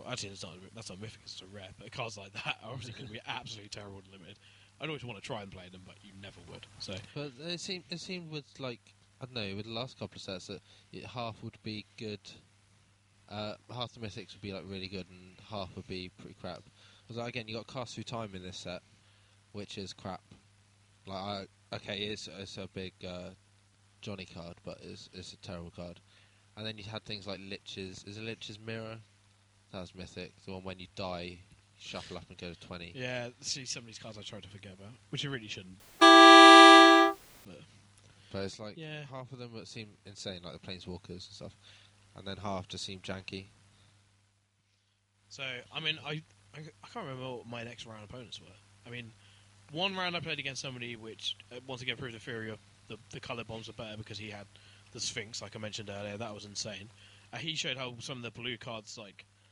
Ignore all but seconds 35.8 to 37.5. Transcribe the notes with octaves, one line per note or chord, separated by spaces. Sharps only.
E4 G4